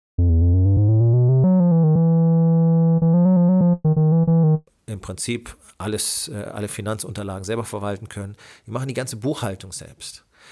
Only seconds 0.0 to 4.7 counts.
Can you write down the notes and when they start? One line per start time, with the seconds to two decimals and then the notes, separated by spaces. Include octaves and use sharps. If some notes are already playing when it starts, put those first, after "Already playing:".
0.18 F2
0.29 E2
0.42 F2
0.54 F#2
0.65 G2
0.77 G#2
0.88 A2
1.00 A#2
1.13 B2
1.29 C3
1.44 F#3
1.60 F3
1.71 E3
1.84 D#3
1.95 E3
3.02 E3
3.14 F3
3.25 F#3
3.36 F3
3.49 F#3
3.61 F3
3.84 D#3
3.96 D#3
4.12 E3
4.27 E3
4.43 D#3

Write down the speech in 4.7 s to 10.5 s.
im Prinzip alles, äh, alle Finanzunterlagen selber verwalten können. Die machen die ganze Buchhaltung selbst.